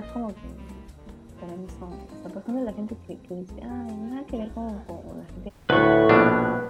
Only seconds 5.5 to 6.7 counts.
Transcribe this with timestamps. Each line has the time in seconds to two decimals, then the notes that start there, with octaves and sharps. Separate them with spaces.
5.70 D2 A2 B4 C#6
6.09 A#1 B2 D4